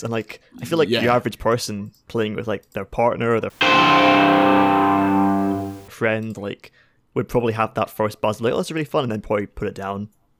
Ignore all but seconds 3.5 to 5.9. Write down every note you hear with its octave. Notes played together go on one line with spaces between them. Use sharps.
G2 C5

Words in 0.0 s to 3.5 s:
And like, I feel like the average person playing with like their partner or their